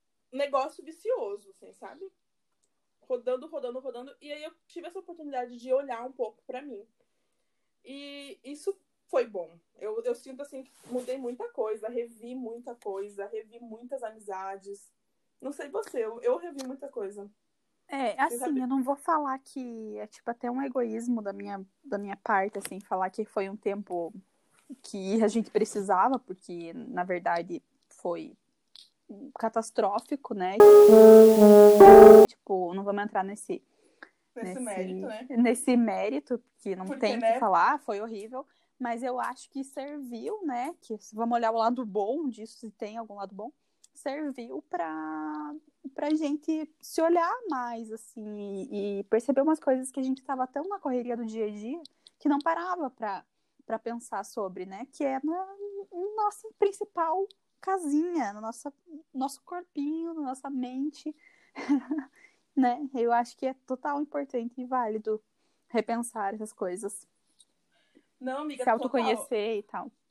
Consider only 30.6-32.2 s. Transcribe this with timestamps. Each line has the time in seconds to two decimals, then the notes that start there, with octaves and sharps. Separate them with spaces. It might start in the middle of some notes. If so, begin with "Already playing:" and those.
Already playing: G#4
30.89 A3
31.37 G#3
31.80 G4
31.86 A3 G#4
32.01 G#4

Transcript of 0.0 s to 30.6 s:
negócio vicioso, assim, sabe? Rodando, rodando, rodando. E aí eu tive essa oportunidade de olhar um pouco pra mim. E isso foi bom. Eu, eu sinto assim que mudei muita coisa, revi muita coisa, revi muitas amizades. Não sei você, eu, eu revi muita coisa. É, assim, eu não vou falar que é tipo até um egoísmo da minha, da minha parte, assim, falar que foi um tempo que a gente precisava, porque na verdade foi catastrófico, né?